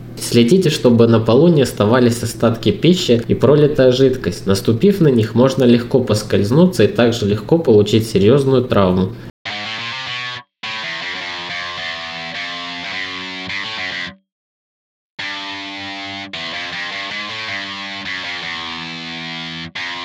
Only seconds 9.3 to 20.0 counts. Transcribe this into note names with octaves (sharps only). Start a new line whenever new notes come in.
G2
G#2
A2
A#2
C3
B2
A2
E2
F2
F#2
F2
F2
E2
F2
G2
F#2
G2
A2
F#2
F2
G2
E2
F2
F2
G2
G#2
A2
G2
F#2
F2
E2
F2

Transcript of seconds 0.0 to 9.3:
Следите, чтобы на полу не оставались остатки пищи и пролитая жидкость. Наступив на них, можно легко поскользнуться и также легко получить серьезную травму.